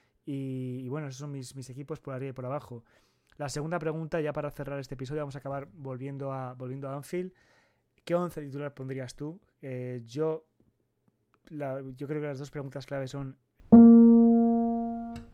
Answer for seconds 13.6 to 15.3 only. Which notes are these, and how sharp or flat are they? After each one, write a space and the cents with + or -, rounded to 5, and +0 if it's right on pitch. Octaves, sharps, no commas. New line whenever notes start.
A#3 -10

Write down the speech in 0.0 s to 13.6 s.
Y, bueno, esos son mis, mis, equipos por arriba y por abajo. La segunda pregunta, ya para cerrar este episodio, vamos a acabar volviendo a, volviendo a Anfield. ¿Qué once titular pondrías tú? Eh, yo, yo creo que las dos preguntas claves son